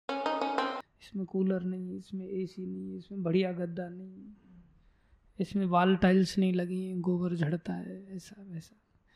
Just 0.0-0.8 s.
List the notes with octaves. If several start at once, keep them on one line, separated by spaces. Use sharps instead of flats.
C#4
D#4
C#4
C4